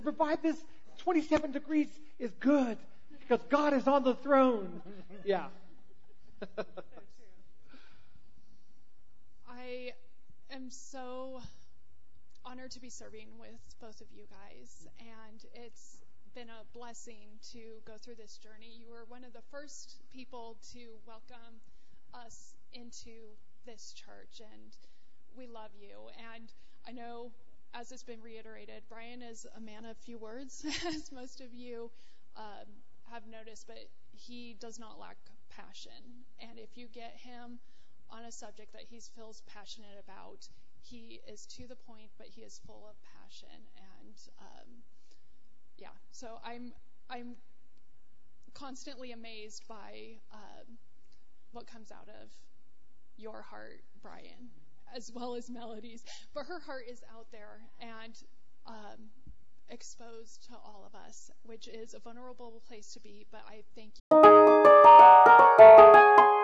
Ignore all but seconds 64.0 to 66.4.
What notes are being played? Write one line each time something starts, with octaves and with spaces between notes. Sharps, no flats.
D#4
G#4
D6
D5
A#5
F#5
A#4
C#5
A3
G#4
G#5
C6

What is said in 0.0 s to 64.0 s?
provide this 27 degrees is good because god is on the throne yeah I am so honored to be serving with both of you guys, and it's been a blessing to go through this journey. You were one of the first people to welcome us into this church, and we love you. And I know, as has been reiterated, Brian is a man of few words, as most of you um, have noticed, but he does not lack passion. And if you get him on a subject that he feels passionate about. He is to the point, but he is full of passion, and um, yeah. So I'm I'm constantly amazed by um, what comes out of your heart, Brian, as well as Melody's. But her heart is out there and um, exposed to all of us, which is a vulnerable place to be. But I thank